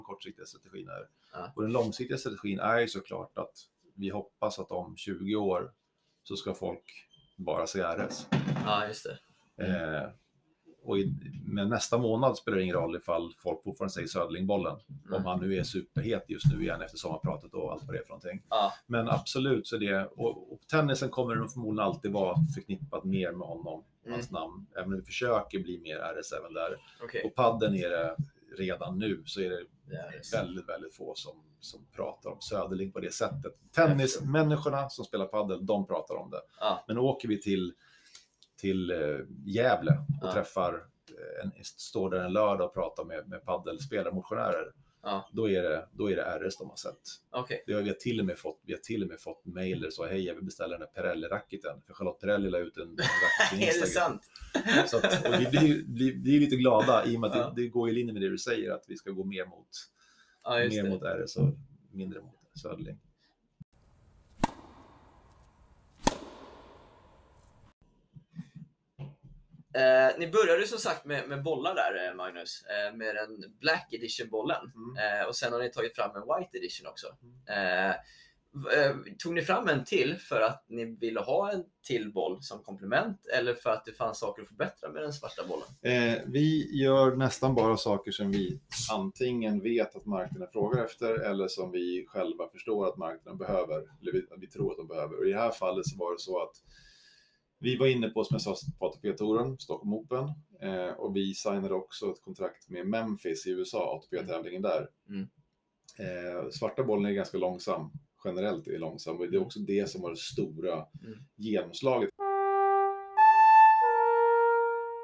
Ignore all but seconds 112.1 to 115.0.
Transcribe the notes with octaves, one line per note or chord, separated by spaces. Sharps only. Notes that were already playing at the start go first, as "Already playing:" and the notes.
G4
A5
A#4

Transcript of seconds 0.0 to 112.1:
kortsiktiga strategin är. Ja. Och den långsiktiga strategin är ju såklart att vi hoppas att om 20 år så ska folk bara se RS. Ja, just det. Eh, och i, men nästa månad spelar det ingen roll ifall folk fortfarande säger Söderlingbollen. Nej. Om han nu är superhet just nu igen efter sommarpratet och allt vad det är för någonting. Ja, Men absolut, så det, och, och tennisen kommer nog förmodligen alltid vara förknippat mer med honom, Mm. hans namn. Även om vi försöker bli mer RS även där. okej. Och padden är det redan nu så är det RS. väldigt, väldigt få som, som pratar om Söderling på det sättet. Tennismänniskorna som spelar paddel, de pratar om det. Ja, Men åker vi till, till eh, Gävle och Ja. träffar, eh, en, står där en lördag och pratar med, med paddelspelare, ja, då är, det, då är det RS de har sett. okej. Det har vi har till och med fått, vi har till och med fått mejl där så hej jag vill beställa den här Pirelli-racketen. För Charlotte Pirelli la ut en, en racket på Är det Instagram. sant? Så att, vi blir, blir, blir lite glada i och med att Ja. det, det går i linje med det du säger att vi ska gå mer mot, mer det. mot RS och mindre mot Söderling. Eh, ni började som sagt med, med bollar där, eh, Magnus. Eh, med den Black Edition-bollen. Mm. Eh, och sen har ni tagit fram en White Edition också. Eh, v- eh, tog ni fram en till för att ni ville ha en till boll som komplement eller för att det fanns saker att förbättra med den svarta bollen? Eh, vi gör nästan bara saker som vi antingen vet att marknaden frågar efter eller som vi själva förstår att marknaden behöver, eller vi, vi tror att de behöver. Och I det här fallet så var det så att vi var inne på, som jag sa, ATP-touren, Stockholm Open, eh, och vi signade också ett kontrakt med Memphis i USA, ATP-tävlingen där. Mm. Eh, svarta bollen är ganska långsam, generellt är långsam, och det är också det som var det stora Mm. genomslaget